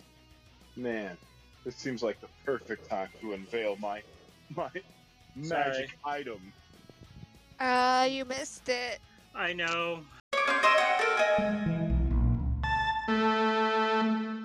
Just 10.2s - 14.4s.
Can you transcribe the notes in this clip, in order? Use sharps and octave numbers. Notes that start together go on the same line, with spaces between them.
C#5 D6
C#4 C6 G6
D#5 C6 D6 E6
F#5 G5
A4 A#4
D#5 G#5
G#3
E3
B1
A#1
C#2
A5
A3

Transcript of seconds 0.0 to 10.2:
Man, this seems like the perfect time to unveil my my magic item. Uh, you missed it. I know.